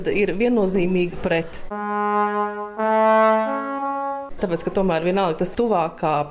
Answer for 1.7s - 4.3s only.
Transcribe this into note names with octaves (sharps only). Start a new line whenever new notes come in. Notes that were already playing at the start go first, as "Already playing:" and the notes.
Already playing: G#3
A3
C#4
C#4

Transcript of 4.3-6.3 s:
Tāpēc, ka tomēr vienalga tas tuvākā